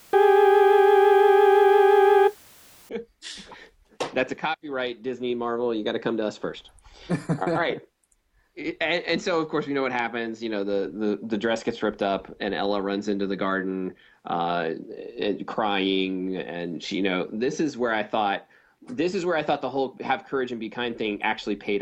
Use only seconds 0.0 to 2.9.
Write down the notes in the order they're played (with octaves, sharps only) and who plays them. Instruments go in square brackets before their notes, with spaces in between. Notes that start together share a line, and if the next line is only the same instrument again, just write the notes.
[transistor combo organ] G4 G#4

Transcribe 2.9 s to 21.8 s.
That's a copyright Disney Marvel. You got to come to us first. All right. And, and so, of course, we know what happens. You know, the, the, the dress gets ripped up, and Ella runs into the garden, uh, crying. And she, you know, this is where I thought, this is where I thought the whole "have courage and be kind" thing actually paid